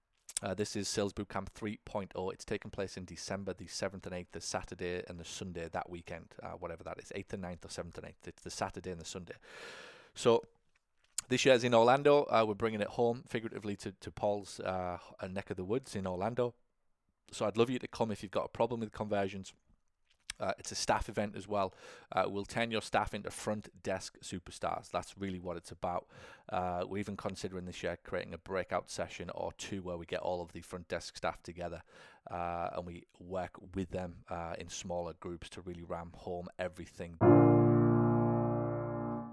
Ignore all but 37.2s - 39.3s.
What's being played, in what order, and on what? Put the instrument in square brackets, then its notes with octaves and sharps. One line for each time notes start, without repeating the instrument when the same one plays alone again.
[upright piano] A#1 A#2 D3 F4